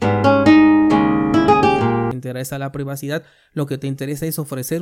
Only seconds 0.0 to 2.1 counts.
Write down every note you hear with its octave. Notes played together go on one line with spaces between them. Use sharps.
G#2 G3 B3
C#4
D#4
D#2 C#3 G#3
E4
G#4
G4
A#2 G#3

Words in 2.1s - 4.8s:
interesa la privacidad, lo que te interesa es ofrecer